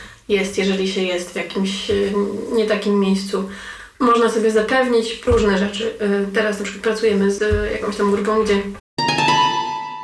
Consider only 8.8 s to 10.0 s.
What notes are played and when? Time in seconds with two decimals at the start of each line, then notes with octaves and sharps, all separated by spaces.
8.98 A#5
9.08 G#5
9.18 A5
9.28 B5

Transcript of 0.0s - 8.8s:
jest, jeżeli się jest w jakimś e, nie takim miejscu. Można sobie zapewnić różne rzeczy. E, teraz na przykład pracujemy z jakąś tam grupą, gdzie